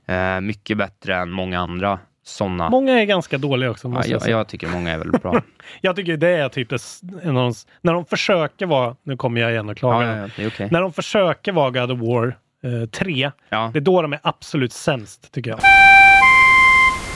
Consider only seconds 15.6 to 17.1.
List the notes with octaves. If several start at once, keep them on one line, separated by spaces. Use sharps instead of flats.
G5
C6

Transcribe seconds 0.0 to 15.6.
Eh, mycket bättre än många andra sådana. Många är ganska dåliga också. Ja, Måste jag, jag, jag tycker många är väldigt bra. jag tycker det är typ en av de, när de försöker vara, nu kommer jag igen och ja, klagar. ja, ja, okej. När de försöker vara God of War eh, 3, Ja, det är då de är absolut sämst tycker jag.